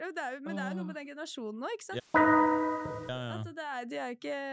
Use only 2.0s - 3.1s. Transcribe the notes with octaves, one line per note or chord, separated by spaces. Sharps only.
D#4 B4 D#5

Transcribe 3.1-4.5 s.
Ja, ja. At det er, de er ikke,